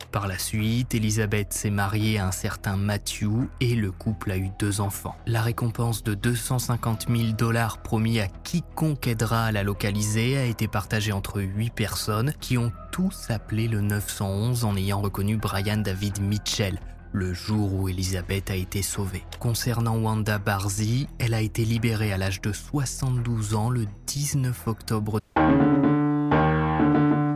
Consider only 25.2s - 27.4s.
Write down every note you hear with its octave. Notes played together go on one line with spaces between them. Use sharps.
D#2 D#3
C#3
D3
C#3
D3
D#2 D#3
D3
D3
D3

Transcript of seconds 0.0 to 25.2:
Par la suite, Elisabeth s'est mariée à un certain Matthew et le couple a eu deux enfants. La récompense de 250 000 dollars promis à quiconque aidera à la localiser a été partagée entre huit personnes qui ont tous appelé le 911 en ayant reconnu Brian David Mitchell, le jour où Elisabeth a été sauvée. Concernant Wanda Barzi, elle a été libérée à l'âge de 72 ans le 19 octobre